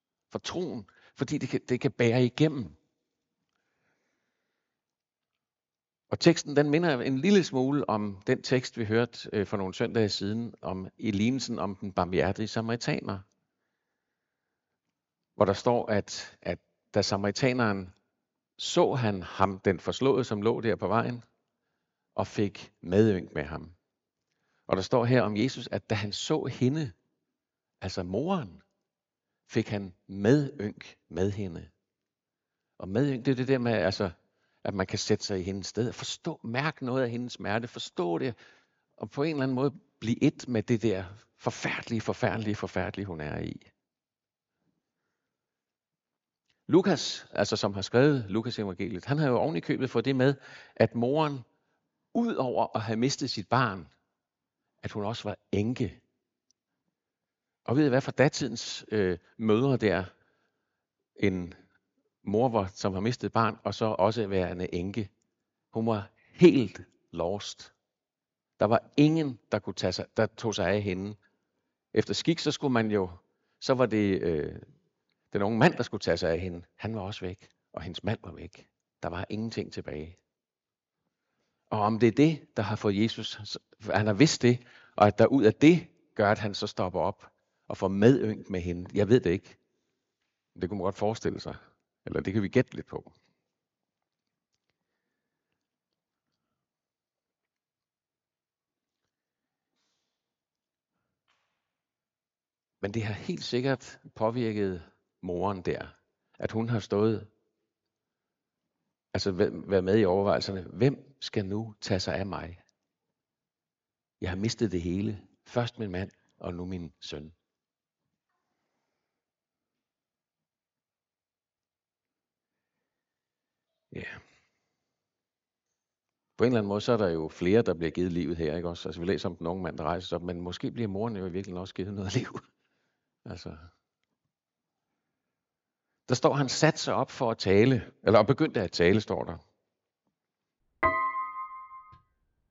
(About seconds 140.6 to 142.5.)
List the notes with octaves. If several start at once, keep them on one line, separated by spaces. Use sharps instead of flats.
C6 D#6 B6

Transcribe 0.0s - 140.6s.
for troen, fordi det kan, det kan bære igennem. Og teksten den minder en lille smule om den tekst, vi hørte øh, for nogle søndage siden, om i lignelsen om den barmhjertige samaritaner. Hvor der står, at, at da samaritaneren så han ham, den forslåede, som lå der på vejen, og fik medynk med ham. Og der står her om Jesus, at da han så hende, altså moren, fik han medynk med hende. Og medynk, det er det der med, altså, at man kan sætte sig i hendes sted, forstå, mærke noget af hendes smerte, forstå det, og på en eller anden måde blive et med det der forfærdelige, forfærdelige, forfærdelige, hun er i. Lukas, altså som har skrevet Lukas evangeliet, han har jo oven i købet fået det med, at moren, ud over at have mistet sit barn, at hun også var enke. Og ved I hvad for datidens øh, mødre der, en mor, var, som har mistet barn, og så også værende enke. Hun var helt lost. Der var ingen, der, kunne tage sig, der tog sig af hende. Efter skik, så skulle man jo, så var det øh, den unge mand, der skulle tage sig af hende. Han var også væk, og hendes mand var væk. Der var ingenting tilbage. Og om det er det, der har fået Jesus, han har vidst det, og at der ud af det gør, at han så stopper op og får medynk med hende. Jeg ved det ikke. Det kunne man godt forestille sig. Eller det kan vi gætte lidt på. Men det har helt sikkert påvirket moren der, at hun har stået, altså været med i overvejelserne, hvem skal nu tage sig af mig? Jeg har mistet det hele. Først min mand, og nu min søn. Ja. På en eller anden måde, så er der jo flere, der bliver givet livet her, ikke også? Altså, vi læser om den unge mand, der rejser sig op, men måske bliver moren jo i virkeligheden også givet noget liv. altså. Der står, han satte sig op for at tale, eller begyndte at tale, står der.